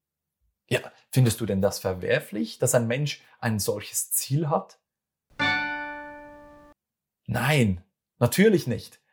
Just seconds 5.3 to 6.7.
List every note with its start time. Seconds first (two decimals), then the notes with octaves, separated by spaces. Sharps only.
5.39 D4 D5 F#5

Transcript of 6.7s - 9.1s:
Nein, natürlich nicht.